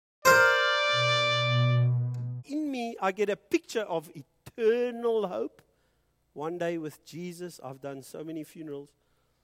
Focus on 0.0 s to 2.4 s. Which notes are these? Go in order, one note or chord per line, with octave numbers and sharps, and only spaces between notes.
A#4 C5 D5
B2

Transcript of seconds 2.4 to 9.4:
in me, I get a picture of eternal hope. One day with Jesus, I've done so many funerals.